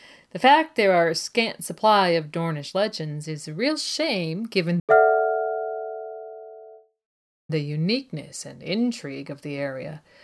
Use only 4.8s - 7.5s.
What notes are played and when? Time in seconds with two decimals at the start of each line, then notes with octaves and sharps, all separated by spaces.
4.89 A4 D5 E5 F#5 F6